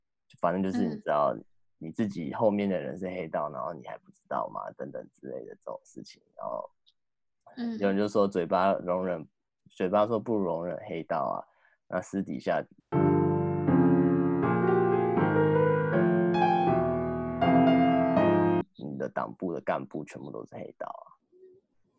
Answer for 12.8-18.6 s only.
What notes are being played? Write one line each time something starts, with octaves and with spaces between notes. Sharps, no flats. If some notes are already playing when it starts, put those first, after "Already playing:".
G2 D3 F3 A4
F2 C#3 F3
A#2 F3 G#4
F#4
G4
G#4
G#2 D#3 A4
A#4
B4
A2 F3 C#5
G#5
G5
E2 B2 E5
F2 C3 E3 F5
F5
E5
G#2 F3 D#5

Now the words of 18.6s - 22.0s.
你的党部的干部全部都是黑道啊。